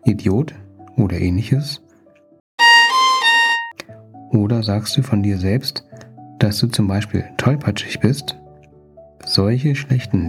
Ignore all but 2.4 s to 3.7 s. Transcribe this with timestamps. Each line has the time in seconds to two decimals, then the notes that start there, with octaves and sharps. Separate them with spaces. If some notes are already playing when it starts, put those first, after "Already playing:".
2.59 A#5
2.91 C6
3.23 A#5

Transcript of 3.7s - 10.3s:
Oder sagst du von dir selbst, dass du zum Beispiel tollpatschig bist? Solche schlechten